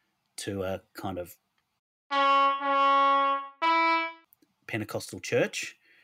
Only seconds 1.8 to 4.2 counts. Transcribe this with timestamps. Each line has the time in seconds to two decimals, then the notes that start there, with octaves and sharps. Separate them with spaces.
2.11 C#4
2.61 C#4
3.62 E4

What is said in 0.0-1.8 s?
to a kind of